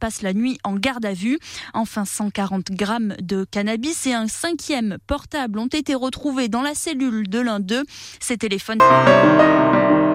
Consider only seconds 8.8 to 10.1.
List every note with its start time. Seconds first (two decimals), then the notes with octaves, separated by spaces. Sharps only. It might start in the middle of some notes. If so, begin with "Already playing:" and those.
Already playing: C2 C5
8.90 C3
9.07 G3 C#5
9.23 D#3
9.39 C2 D#5
9.57 C3
9.73 G3
9.90 D#3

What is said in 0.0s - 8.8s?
passent la nuit en garde à vue. Enfin, 140 grammes de cannabis et un cinquième portable ont été retrouvés dans la cellule de l'un d'eux. Ces téléphones